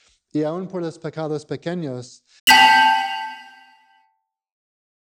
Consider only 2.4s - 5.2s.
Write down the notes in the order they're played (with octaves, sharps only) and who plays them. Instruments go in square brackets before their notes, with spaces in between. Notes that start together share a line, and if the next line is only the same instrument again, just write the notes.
[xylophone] G5 A5 G6 B6 F7 F#7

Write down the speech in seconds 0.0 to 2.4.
Y aún por los pecados pequeños,